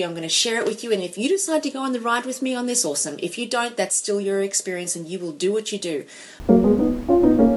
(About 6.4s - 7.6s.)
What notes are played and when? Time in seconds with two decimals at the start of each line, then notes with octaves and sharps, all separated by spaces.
6.49 F#3 A#3
6.64 G#3 B3
6.79 B3 D#4
7.08 C#4 F4
7.23 B3 D#4
7.39 A#3 C#4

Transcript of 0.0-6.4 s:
I'm going to share it with you. And if you decide to go on the ride with me on this, awesome. If you don't, that's still your experience and you will do what you do.